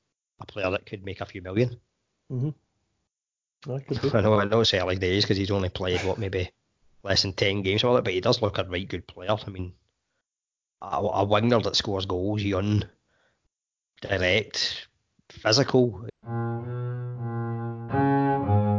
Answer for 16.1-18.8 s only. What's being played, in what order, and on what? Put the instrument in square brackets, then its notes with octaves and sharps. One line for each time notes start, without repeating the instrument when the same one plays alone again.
[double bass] A#2
B2
A#2
C#3
G#2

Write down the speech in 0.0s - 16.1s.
a player that could make a few million. Mm-hmm. I. I know, I know it's early days because he's only played what maybe less than ten games or it, but he does look a right good player. I mean, a, a winger that scores goals, young, direct, physical.